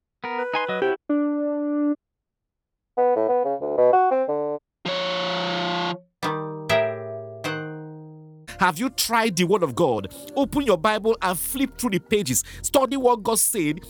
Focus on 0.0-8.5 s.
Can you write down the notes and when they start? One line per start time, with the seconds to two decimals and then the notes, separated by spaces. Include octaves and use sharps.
0.24 B3 A#4
0.39 B4
0.54 D#4 G#5 C6
0.69 F#3 D#5
0.82 C3 E4 F#4 G4 C#5
1.09 D4
2.98 B3
3.16 A2
3.29 B3
3.45 C#3
3.61 D2
3.78 B2
3.93 F#4
4.11 C4
4.28 D3
4.86 F3 C#5
6.23 D#3 G3
6.69 A2 G4 G#4 A#4 E5
7.44 D#3 C5 F#5